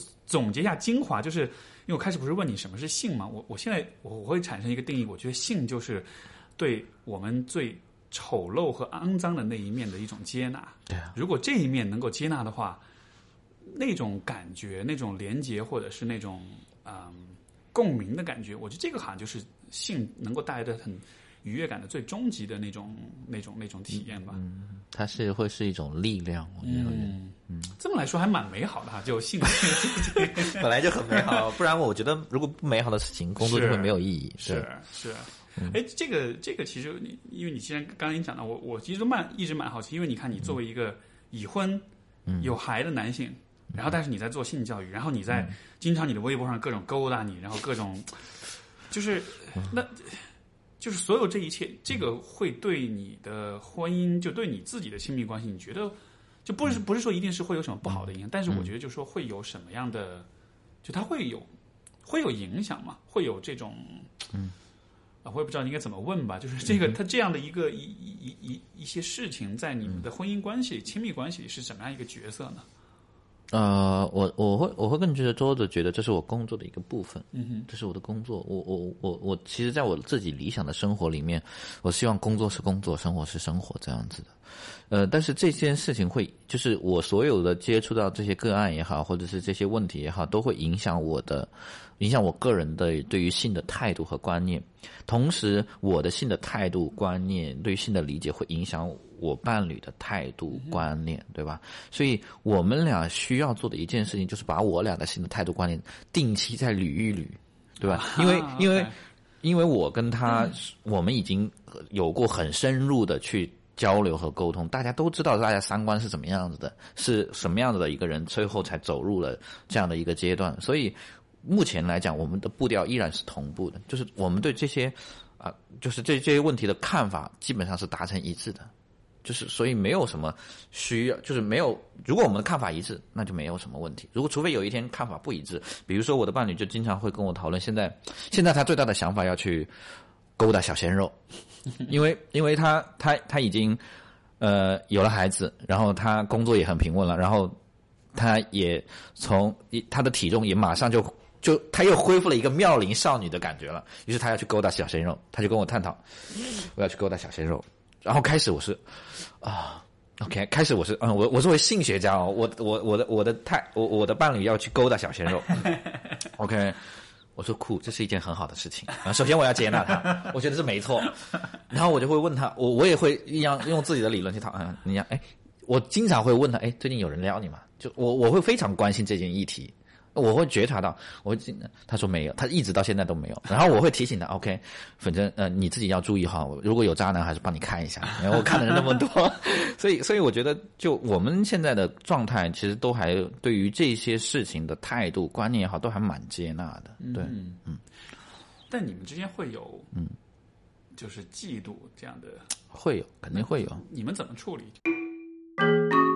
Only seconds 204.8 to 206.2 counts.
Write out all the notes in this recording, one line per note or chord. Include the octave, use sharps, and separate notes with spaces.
E4
E3 A#3 G#4
C#4 F#4 C#6